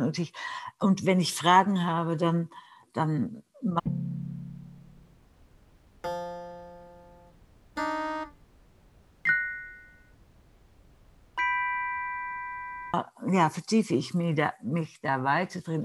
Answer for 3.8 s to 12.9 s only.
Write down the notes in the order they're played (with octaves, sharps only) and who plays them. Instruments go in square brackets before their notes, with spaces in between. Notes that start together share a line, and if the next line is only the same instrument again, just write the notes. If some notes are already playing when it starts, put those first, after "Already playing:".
[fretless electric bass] C#3 F3 G#3 A#3
[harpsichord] F3
[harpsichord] D4 [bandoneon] D#4
[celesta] F#6 A#6 C7
[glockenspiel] B5 G6 B6 D7